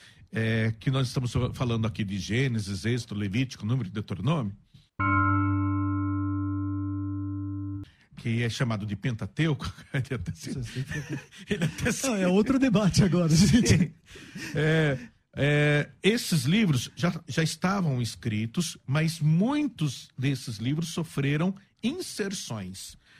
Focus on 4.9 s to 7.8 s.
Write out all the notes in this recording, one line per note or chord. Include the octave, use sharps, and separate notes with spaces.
G2 D4 C6 E6 F6 C#7